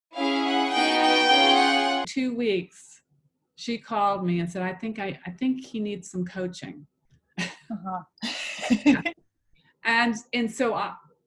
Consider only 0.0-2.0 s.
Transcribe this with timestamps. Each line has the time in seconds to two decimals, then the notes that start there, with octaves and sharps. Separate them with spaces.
0.16 C#4 E4 G#4 F5
0.45 F#5
0.73 B3 D#4 F#4 G5
1.02 G5
1.31 C#4 F4 G#4
1.59 F#5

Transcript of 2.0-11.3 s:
two weeks, she called me and said, "I think I I think he needs some coaching." Uh-huh. and and so I